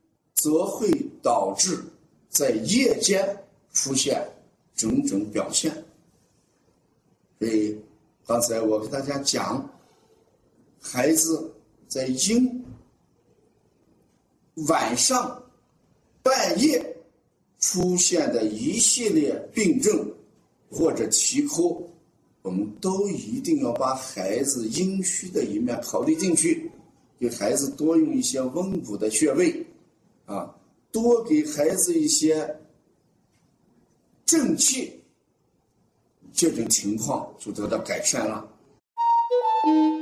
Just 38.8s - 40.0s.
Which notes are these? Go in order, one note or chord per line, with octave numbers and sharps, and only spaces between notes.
A#5
B4
A5
D#4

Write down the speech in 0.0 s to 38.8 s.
则会导致在夜间出现种种表现。所以刚才我给大家讲，孩子在阴晚上半夜出现的一系列病症或者啼哭。我们都一定要把孩子阴虚的一面考虑进去，给孩子多用一些温补的穴位，啊，多给孩子一些正气，这种情况就得到改善了。